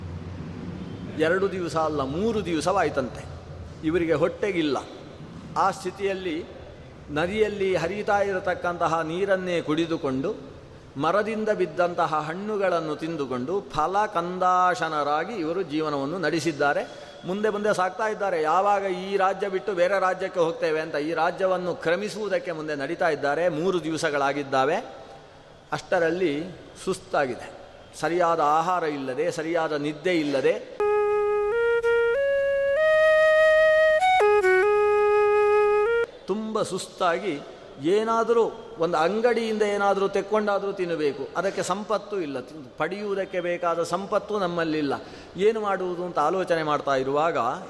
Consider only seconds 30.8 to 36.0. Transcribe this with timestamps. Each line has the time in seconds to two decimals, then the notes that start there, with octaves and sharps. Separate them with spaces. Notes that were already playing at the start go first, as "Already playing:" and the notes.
Already playing: G#4
31.52 A#4
31.83 A#4
32.15 C#5
32.76 D#5
34.00 F#5
34.20 G#4
34.42 F#4
34.63 G#4
35.86 A#4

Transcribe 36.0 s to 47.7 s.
ತುಂಬ ಸುಸ್ತಾಗಿ ಏನಾದರೂ ಒಂದು ಅಂಗಡಿಯಿಂದ ಏನಾದರೂ ತೆಕ್ಕೊಂಡಾದರೂ ತಿನ್ನಬೇಕು. ಅದಕ್ಕೆ ಸಂಪತ್ತು ಇಲ್ಲ. ಪಡೆಯುವುದಕ್ಕೆ ಬೇಕಾದ ಸಂಪತ್ತು ನಮ್ಮಲ್ಲಿಲ್ಲ. ಏನು ಮಾಡುವುದು ಅಂತ ಆಲೋಚನೆ ಮಾಡ್ತಾ ಇರುವಾಗ